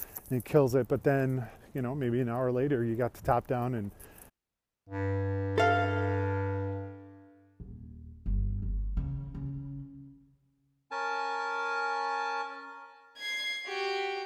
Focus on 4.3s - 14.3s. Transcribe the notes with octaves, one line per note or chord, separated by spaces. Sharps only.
G2
A4 F5
D#1
G1
D#3
C#3
C#3
C#4 A#4 G#5 A5
G#6 C7
F#4 G4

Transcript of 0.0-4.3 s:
and it kills it. But then, you know, maybe an hour later you got the top down and